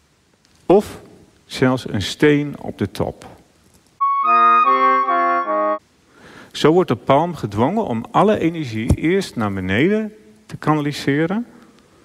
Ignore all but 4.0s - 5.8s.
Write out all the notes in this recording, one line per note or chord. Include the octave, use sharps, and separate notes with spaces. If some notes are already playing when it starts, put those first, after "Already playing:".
Already playing: C#6
A#3 F4 D#6
C4 G4 C#6
C4 F4 C#6
G#3 D#4 C#6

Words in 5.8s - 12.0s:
Zo wordt de palm gedwongen om alle energie eerst naar beneden te kanaliseren.